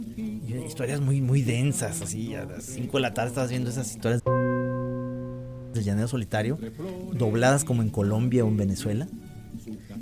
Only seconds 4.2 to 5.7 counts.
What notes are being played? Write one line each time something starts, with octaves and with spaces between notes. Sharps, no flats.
B2 C5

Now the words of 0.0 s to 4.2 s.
historias muy muy densas así a las 5 de la tarde estabas viendo esas historias